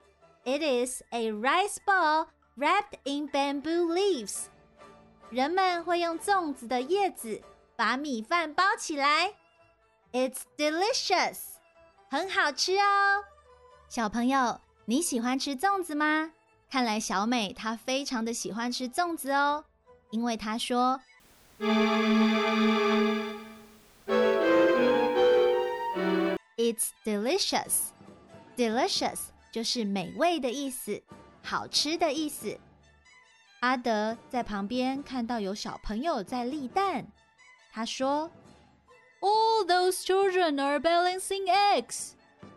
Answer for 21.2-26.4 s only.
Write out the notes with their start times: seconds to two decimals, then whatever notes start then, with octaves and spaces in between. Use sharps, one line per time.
21.59 A3 G#4 D6
24.08 A3 G4 A4 B4 C#5 E5
24.38 E4 F4 G4 A4 C5 D#5
24.75 D3 A#3 B3 A#4 G#5
25.14 F#4 G#4 A4 B4 G5
25.50 A#5
25.94 F#3 E4 F#4 G4 D5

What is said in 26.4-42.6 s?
"It's delicious"，delicious 就是美味的意思，好吃的意思。阿德在旁边看到有小朋友在立蛋，他说："All those children are balancing eggs。